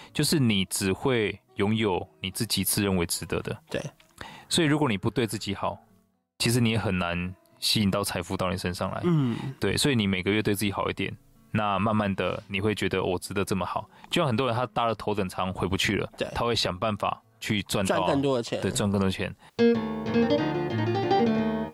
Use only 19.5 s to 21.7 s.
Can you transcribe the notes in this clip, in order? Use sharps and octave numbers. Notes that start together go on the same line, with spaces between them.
A#3
D#2 D#3 A3
F2 D#3 A3
A#3
C4
D4
D2 D3 F3 D#4
F4
A2 F3 F4
D#4
F4
G4
D2 D3 F3 F4
G4
A#3
A3
D#2 D#3